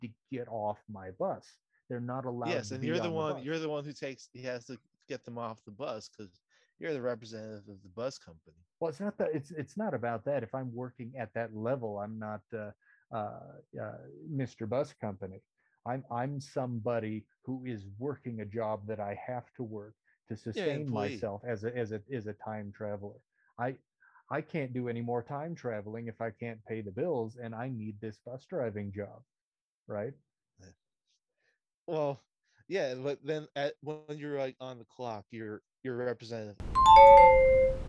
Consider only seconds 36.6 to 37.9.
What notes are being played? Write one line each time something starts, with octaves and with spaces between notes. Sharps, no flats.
C6
A5
C#5
A5
C5